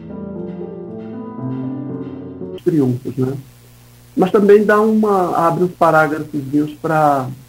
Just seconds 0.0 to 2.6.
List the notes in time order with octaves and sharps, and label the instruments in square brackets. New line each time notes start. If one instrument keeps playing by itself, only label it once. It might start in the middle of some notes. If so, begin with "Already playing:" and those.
Already playing: [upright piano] E2 A2
G3
F3
G4
A2
B3
C3
D4
F#2
F#2
F#3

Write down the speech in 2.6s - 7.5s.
triunfos, né? Mas também dá uma, abre uns parágrafos para